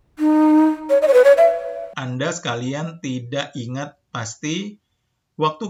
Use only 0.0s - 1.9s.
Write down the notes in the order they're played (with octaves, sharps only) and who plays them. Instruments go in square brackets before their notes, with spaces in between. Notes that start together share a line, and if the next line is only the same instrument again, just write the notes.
[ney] D#4
C#5
D#5
C#5
B4
C#5
E5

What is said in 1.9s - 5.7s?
Anda sekalian tidak ingat pasti waktu